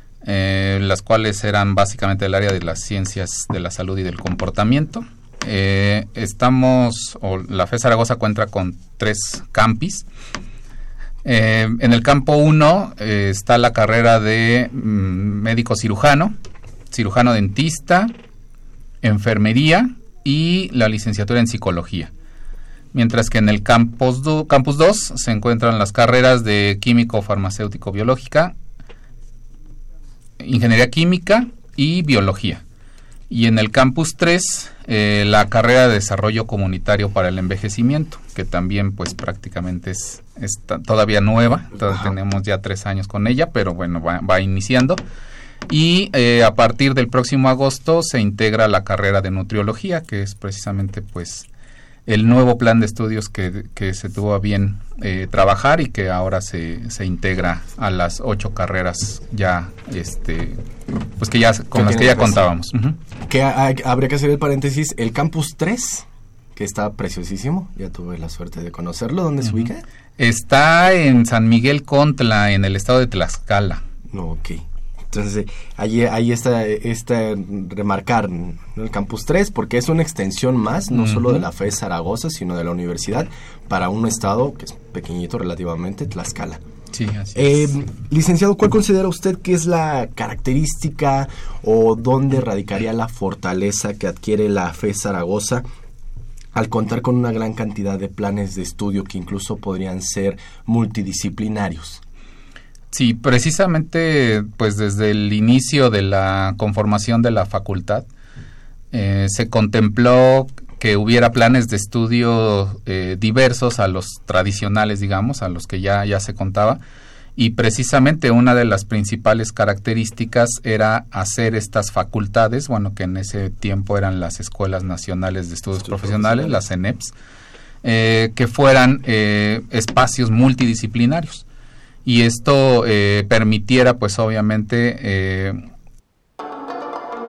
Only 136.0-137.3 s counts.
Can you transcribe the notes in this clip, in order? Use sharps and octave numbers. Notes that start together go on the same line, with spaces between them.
D3 A3
C#4
B3 F4
F3 D5
F5 B5
A#3 F#4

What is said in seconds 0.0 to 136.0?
eh, las cuales eran básicamente el área de las ciencias de la salud y del comportamiento. Eh, estamos, o la FE Zaragoza cuenta con tres campis. en el campo 1 está la carrera de mm, médico cirujano, cirujano dentista, enfermería y la licenciatura en psicología. Mientras que en el campus, 2 se encuentran las carreras de químico, farmacéutico, biológica, ingeniería química y biología. Y en el campus 3, eh, la carrera de desarrollo comunitario para el envejecimiento, que también pues prácticamente es, todavía nueva, tenemos ya tres años con ella, pero bueno, va, va iniciando. Y eh, a partir del próximo agosto se integra la carrera de nutriología, que es precisamente pues el nuevo plan de estudios que, que se tuvo a bien eh, trabajar y que ahora se, se integra a las ocho carreras ya este pues que ya con las que ya contábamos. Que habría que hacer el paréntesis el campus 3 que está preciosísimo ya tuve la suerte de conocerlo ¿dónde se ubica? está en San Miguel Contla en el estado de Tlaxcala. No, ok entonces, ahí, ahí está, está remarcar el Campus 3, porque es una extensión más, no solo de la FE Zaragoza, sino de la universidad, para un estado que es pequeñito relativamente, Tlaxcala. Sí, así eh, Licenciado, ¿cuál considera usted que es la característica o dónde radicaría la fortaleza que adquiere la FE Zaragoza al contar con una gran cantidad de planes de estudio que incluso podrían ser multidisciplinarios? Sí, precisamente pues desde el inicio de la conformación de la facultad eh, se contempló que hubiera planes de estudio eh, diversos a los tradicionales, digamos, a los que ya, ya se contaba. Y precisamente una de las principales características era hacer estas facultades, bueno, que en ese tiempo eran las Escuelas Nacionales de Estudios Profesionales, las ENEPS, eh, que fueran espacios multidisciplinarios y esto eh, permitiera pues obviamente eh,